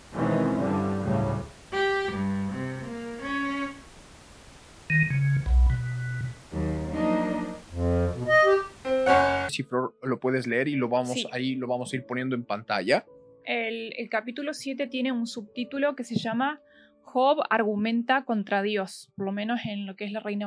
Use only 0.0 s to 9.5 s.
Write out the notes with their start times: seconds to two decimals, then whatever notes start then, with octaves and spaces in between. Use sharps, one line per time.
0.12 B2 D#3 E3 G#3 C4 C#4
0.59 G2 D3 G3
1.03 D2 A2 C#3 F#3 G3
1.72 G4
2.13 G2
2.53 C3
2.84 A#3
3.22 C#4
4.90 D#3
5.10 C#3
5.46 B1
5.70 B2
6.51 D#2 F#3
6.92 F3 F#3 A#3 D4 D#4 D#5
7.69 F2
8.13 B2
8.28 D#5
8.45 G4
8.85 C4
9.06 F#1 C#4 C#5 F#5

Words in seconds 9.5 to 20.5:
si Flor lo puedes leer y lo vamos Sí. ahí, lo vamos a ir poniendo en pantalla. El, el capítulo 7 tiene un subtítulo que se llama Job argumenta contra Dios, por lo menos en lo que es la Reina